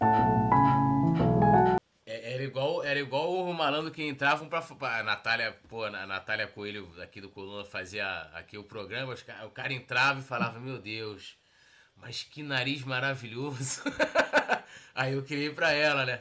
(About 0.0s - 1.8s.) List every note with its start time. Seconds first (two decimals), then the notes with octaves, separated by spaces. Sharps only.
0.01 A2 F#5 A5
0.18 B1
0.36 A2
0.52 C#3 G#5 B5
0.69 C#3
0.86 C#3
1.03 E3
1.20 B1
1.37 G#3 G#5
1.53 F#3 F#5 A5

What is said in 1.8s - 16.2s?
era igual, era igual o malandro que entravam pra, pra Natália, pô, a Natália Coelho aqui do Coluna fazia aqui o programa, o cara entrava e falava, meu Deus, mas que nariz maravilhoso. Aí eu criei pra ela, né?